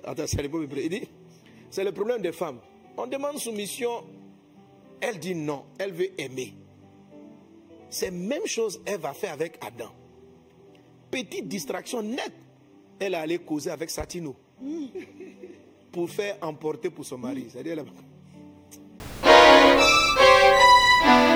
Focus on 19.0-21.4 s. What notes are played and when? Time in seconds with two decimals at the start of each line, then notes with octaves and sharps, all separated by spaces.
19.24 C#4 D#4 F4 A#4 B4 C#5
19.78 D6 E6
20.19 G4 C5 C#5
20.55 B5 B6
21.01 B3 D4 E4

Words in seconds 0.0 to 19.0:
Attends, Il dit, c'est le problème des femmes. On demande soumission, elle dit non, elle veut aimer. C'est même chose elle va faire avec Adam. Petite distraction nette, elle est allée causer avec Satino pour faire emporter pour son mari. C'est-à-dire, elle...